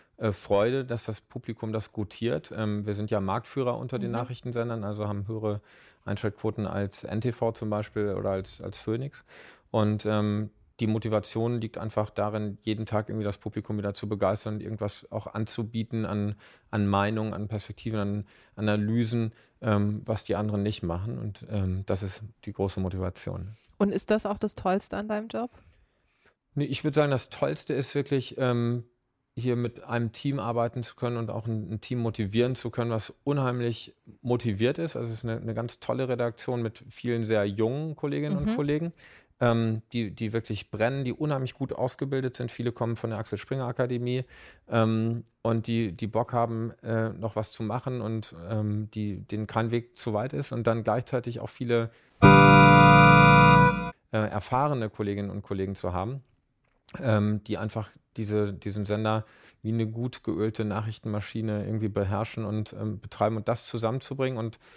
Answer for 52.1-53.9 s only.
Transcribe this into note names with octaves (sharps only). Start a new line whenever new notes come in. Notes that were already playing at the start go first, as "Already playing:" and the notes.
A#1 D3 G3 B4 F5 D6 D#6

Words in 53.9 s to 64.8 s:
äh, erfahrene Kolleginnen und Kollegen zu haben, ähm, die einfach diese, diesen Sender wie eine gut geölte Nachrichtenmaschine irgendwie beherrschen und ähm, betreiben und das zusammenzubringen und